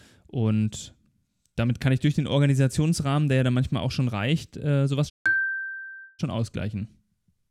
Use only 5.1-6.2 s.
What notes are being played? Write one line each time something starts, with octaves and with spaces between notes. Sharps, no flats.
G6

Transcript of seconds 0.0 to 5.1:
Und damit kann ich durch den Organisationsrahmen, der ja dann manchmal auch schon reicht, äh, sowas